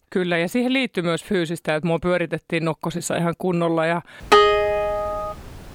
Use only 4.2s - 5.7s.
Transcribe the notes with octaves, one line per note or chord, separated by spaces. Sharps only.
G#4 D#5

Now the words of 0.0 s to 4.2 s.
Kyllä, ja siihen liittyy myös fyysistä, että mua pyöritettiin nokkosissa ihan kunnolla ja